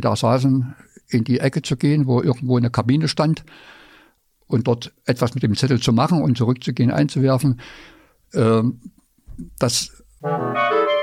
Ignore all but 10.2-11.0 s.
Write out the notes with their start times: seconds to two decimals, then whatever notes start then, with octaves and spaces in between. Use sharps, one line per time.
10.23 D3 E3
10.37 E2 B2 A3 B3
10.55 D5 D#5 F5 F#5 C#6
10.70 G3 E4 G#4 A4
10.87 D5 C6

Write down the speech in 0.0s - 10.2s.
da saßen, in die Ecke zu gehen, wo irgendwo eine Kabine stand und dort etwas mit dem Zettel zu machen und zurückzugehen, einzuwerfen. Ähm, das